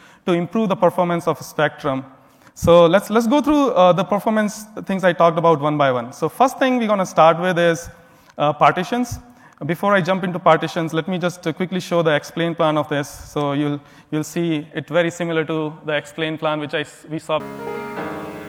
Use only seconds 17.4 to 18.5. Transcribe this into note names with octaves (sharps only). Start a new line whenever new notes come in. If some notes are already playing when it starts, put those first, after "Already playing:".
Already playing: F2 C#3 G#3
A#4
G#4
A#3 A#4
G1 F2 D#3 G#3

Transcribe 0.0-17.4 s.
to improve the performance of Spectrum. So let's, let's go through uh, the performance things I talked about one by one. So first thing we're going to start with is uh, partitions. Before I jump into partitions, let me just uh, quickly show the explain plan of this. So you'll, you'll see it very similar to the explain plan which I, we saw